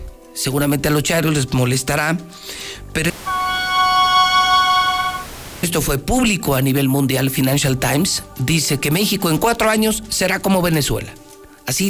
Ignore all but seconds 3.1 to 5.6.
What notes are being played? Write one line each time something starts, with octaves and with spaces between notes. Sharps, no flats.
F#5 C#6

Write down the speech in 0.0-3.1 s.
Seguramente a los chairos les molestará, pero